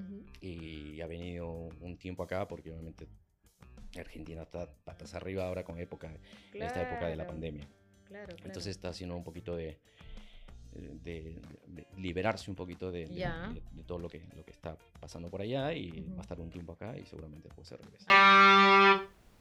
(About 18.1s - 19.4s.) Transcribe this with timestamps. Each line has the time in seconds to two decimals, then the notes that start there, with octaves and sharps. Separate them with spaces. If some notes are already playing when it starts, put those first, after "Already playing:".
Already playing: G3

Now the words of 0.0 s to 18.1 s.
y ha venido un tiempo acá porque obviamente Argentina está patas arriba ahora con época, en esta época de la Claro, pandemia. Claro, claro. Entonces está haciendo un poquito de, de- de liberarse un poquito de, de- de- de todo lo que, lo que está pasando por allá y Ujú. va a estar un tiempo acá y seguramente después se regresa.